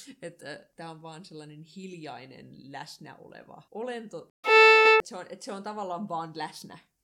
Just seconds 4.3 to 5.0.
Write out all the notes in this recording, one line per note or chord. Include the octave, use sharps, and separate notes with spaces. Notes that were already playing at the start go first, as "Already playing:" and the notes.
A4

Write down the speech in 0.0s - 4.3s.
että tämä on vaan sellainen hiljainen läsnä oleva olento.